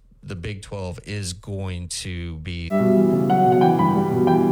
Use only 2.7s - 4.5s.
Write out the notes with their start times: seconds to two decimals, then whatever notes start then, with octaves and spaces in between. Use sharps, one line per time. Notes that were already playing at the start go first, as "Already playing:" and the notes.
Already playing: G2 G3 E5
2.80 B2
2.96 E3
3.12 C#3
3.29 F#3 F#5
3.45 B2
3.52 F#5
3.61 E3 G5
3.78 G2 B5
3.95 G3
4.11 B2
4.27 E3 G5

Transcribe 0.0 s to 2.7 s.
the Big Twelve is going to be